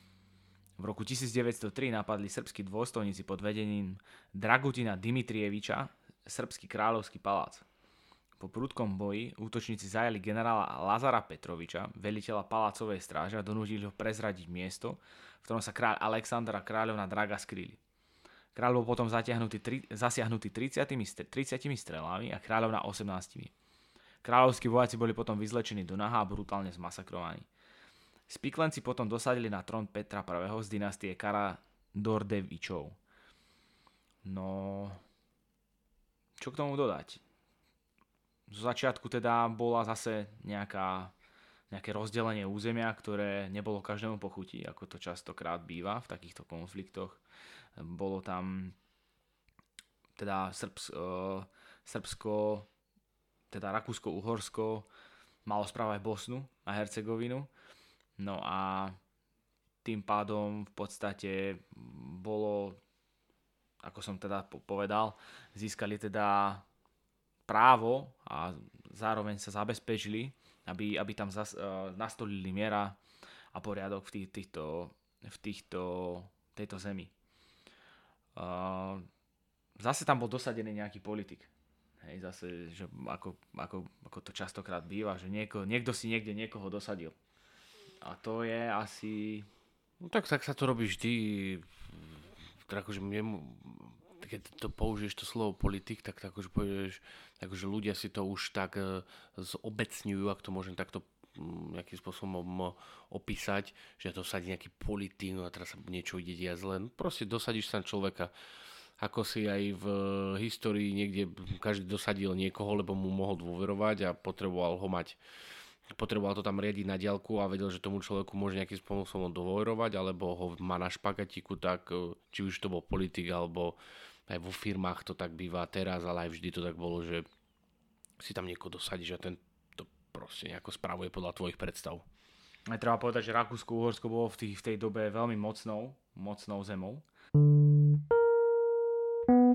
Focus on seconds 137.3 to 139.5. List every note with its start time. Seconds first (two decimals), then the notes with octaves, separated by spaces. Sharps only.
137.35 D3
138.11 A#4
139.29 B3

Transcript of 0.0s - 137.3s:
V roku 1903 napadli srbskí dôstojníci pod vedením Dragutina Dimitrieviča srbský kráľovský palác. Po prudkom boji útočníci zajali generála Lazara Petroviča, veliteľa palácovej stráže a donútili ho prezradiť miesto, v ktorom sa kráľ Alexander a kráľovna Draga skrýli. Kráľ bol potom zasiahnutý 30, 30 strelami a kráľovna 18. Kráľovskí vojaci boli potom vyzlečení do naha a brutálne zmasakrovaní. Spiklenci potom dosadili na trón Petra I. z dynastie Kara Dordevičov. No, čo k tomu dodať? Zo začiatku teda bola zase nejaká, nejaké rozdelenie územia, ktoré nebolo každému pochutí, ako to častokrát býva v takýchto konfliktoch. Bolo tam teda Srbs, uh, Srbsko teda Rakúsko-Uhorsko malo správať Bosnu a Hercegovinu. No a tým pádom v podstate bolo, ako som teda povedal, získali teda právo a zároveň sa zabezpečili, aby, aby tam zas, uh, nastolili miera a poriadok v, tých, týchto, v týchto, tejto zemi. Uh, zase tam bol dosadený nejaký politik. Hej, zase, že ako, ako, ako to častokrát býva, že nieko, niekto si niekde niekoho dosadil. A to je asi... No tak, tak sa to robí vždy. Tak akože mne, keď to použiješ to slovo politik, tak, tak akože povieš, akože ľudia si to už tak e, zobecňujú, ak to môžem takto mm, nejakým spôsobom opísať, že to sadí nejaký politik, no a teraz sa niečo ide diať zle. No proste dosadíš sa človeka ako si aj v histórii niekde každý dosadil niekoho, lebo mu mohol dôverovať a potreboval ho mať potreboval to tam riadiť na diálku a vedel, že tomu človeku môže nejakým spôsobom dôverovať, alebo ho má na špagatiku, tak e, či už to bol politik, alebo aj vo firmách to tak býva teraz, ale aj vždy to tak bolo, že si tam niekoho dosadíš a ten to proste nejako spravuje podľa tvojich predstav. Aj treba povedať, že Rakúsko-Uhorsko bolo v, tých, v tej dobe veľmi mocnou, mocnou zemou